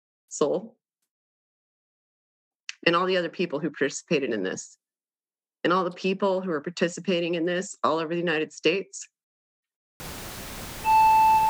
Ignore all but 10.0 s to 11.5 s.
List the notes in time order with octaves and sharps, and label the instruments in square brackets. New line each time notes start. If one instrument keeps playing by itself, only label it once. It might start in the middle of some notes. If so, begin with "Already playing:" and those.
[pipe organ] A5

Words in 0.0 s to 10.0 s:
soul and all the other people who participated in this and all the people who are participating in this all over the United States.